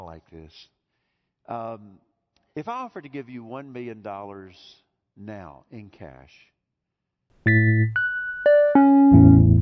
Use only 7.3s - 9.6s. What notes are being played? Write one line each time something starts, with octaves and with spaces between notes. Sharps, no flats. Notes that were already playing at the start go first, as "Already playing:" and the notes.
A2 A6 B6
F#6
D5
C#4
A1 E2 A2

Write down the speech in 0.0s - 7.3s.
of like this. Um, if I offered to give you $1 million now in cash,